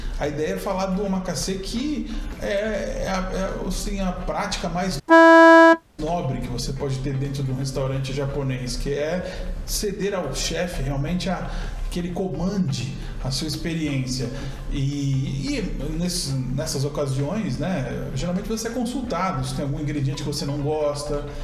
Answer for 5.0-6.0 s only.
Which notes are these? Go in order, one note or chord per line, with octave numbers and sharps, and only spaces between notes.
E4